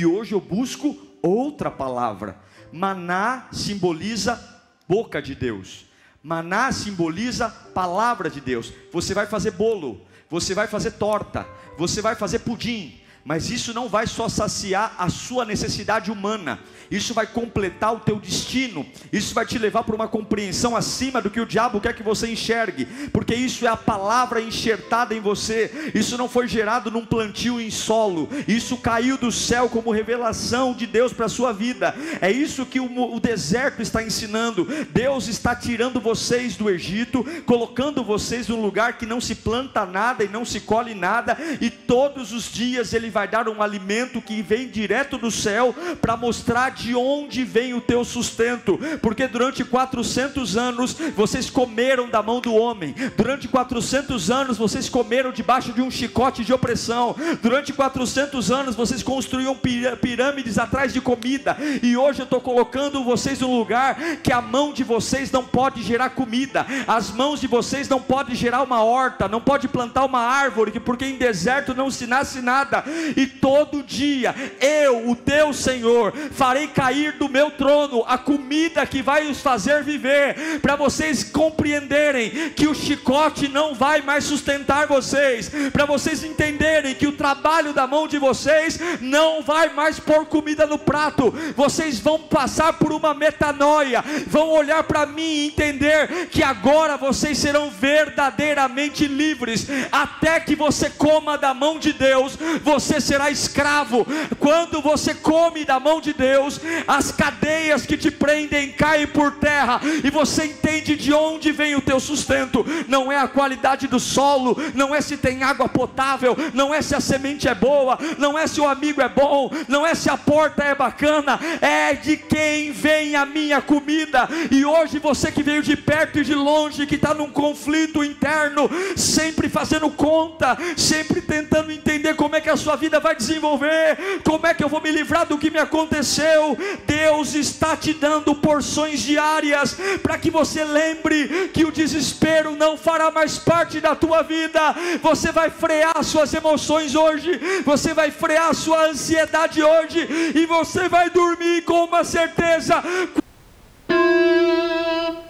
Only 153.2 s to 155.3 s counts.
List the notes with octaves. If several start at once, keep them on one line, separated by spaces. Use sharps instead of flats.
E4 F4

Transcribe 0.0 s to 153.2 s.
hoje eu busco outra palavra. Maná simboliza boca de Deus. Maná simboliza palavra de Deus. Você vai fazer bolo, você vai fazer torta, você vai fazer pudim, mas isso não vai só saciar a sua necessidade humana, isso vai completar o teu destino, isso vai te levar para uma compreensão acima do que o diabo quer que você enxergue, porque isso é a palavra enxertada em você, isso não foi gerado num plantio em solo, isso caiu do céu como revelação de Deus para a sua vida, é isso que o, deserto está ensinando. Deus está tirando vocês do Egito, colocando vocês num lugar que não se planta nada e não se colhe nada, e todos os dias Ele Ele vai dar um alimento que vem direto do céu para mostrar de onde vem o teu sustento, porque durante 400 anos vocês comeram da mão do homem, durante 400 anos vocês comeram debaixo de um chicote de opressão, durante 400 anos vocês construíam pirâmides atrás de comida, e hoje eu estou colocando vocês num lugar que a mão de vocês não pode gerar comida, as mãos de vocês não podem gerar uma horta, não pode plantar uma árvore, porque em deserto não se nasce nada, e todo dia eu, o teu Senhor, farei cair do meu trono a comida que vai os fazer viver, para vocês compreenderem que o chicote não vai mais sustentar vocês, para vocês entenderem que o trabalho da mão de vocês não vai mais pôr comida no prato, vocês vão passar por uma metanoia, vão olhar para mim e entender que agora vocês serão verdadeiramente livres, até que você coma da mão de Deus, você será escravo. Quando você come da mão de Deus, as cadeias que te prendem caem por terra e você entende de onde vem o teu sustento. Não é a qualidade do solo, não é se tem água potável, não é se a semente é boa, não é se o amigo é bom, não é se a porta é bacana, é de quem vem a minha comida. E hoje você que veio de perto e de longe, que está num conflito interno, sempre fazendo conta, sempre tentando entender como é que a sua vida vai desenvolver, como é que eu vou me livrar do que me aconteceu. Deus está te dando porções diárias para que você lembre que o desespero não fará mais parte da tua vida. Você vai frear suas emoções hoje, você vai frear sua ansiedade hoje e você vai dormir com uma certeza